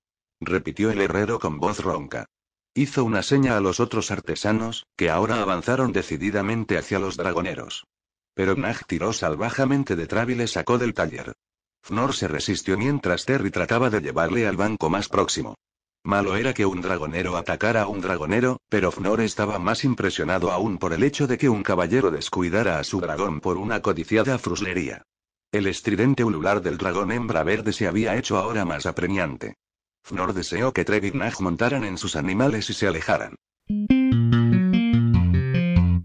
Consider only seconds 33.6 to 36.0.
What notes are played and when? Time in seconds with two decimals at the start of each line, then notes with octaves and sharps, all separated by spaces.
33.70 G#3
33.90 C4
34.11 A#2
34.32 A#2
34.52 F#3
34.73 A#3
34.93 A#2
35.14 F2
35.34 C3
35.54 F3
35.76 F2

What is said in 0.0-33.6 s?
Repitió el herrero con voz ronca. Hizo una seña a los otros artesanos, que ahora avanzaron decididamente hacia los dragoneros. Pero Nag tiró salvajemente de Trav y le sacó del taller. Fnor se resistió mientras Terry trataba de llevarle al banco más próximo. Malo era que un dragonero atacara a un dragonero, pero Fnor estaba más impresionado aún por el hecho de que un caballero descuidara a su dragón por una codiciada fruslería. El estridente ulular del dragón hembra verde se había hecho ahora más apremiante. Fnor deseó que Trev y Nag montaran en sus animales y se alejaran.